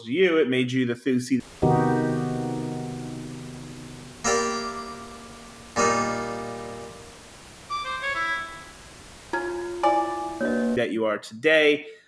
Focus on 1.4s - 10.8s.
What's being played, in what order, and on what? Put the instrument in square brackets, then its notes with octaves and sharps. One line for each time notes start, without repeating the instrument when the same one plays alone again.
[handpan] C3 D#3 B3 D#4 F#4 G4
[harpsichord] A#3 E4 G4 D5 G5
A#2 G3 A#3 D#4
[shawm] D6
C5
C#5
E4
[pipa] C#4 [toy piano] E4 [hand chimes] F4
[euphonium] E4 [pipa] D5 [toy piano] G#5
[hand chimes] A#3 F#4 B4 [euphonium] D4 [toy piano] C#5 D#5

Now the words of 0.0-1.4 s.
to you, it made you the Thusi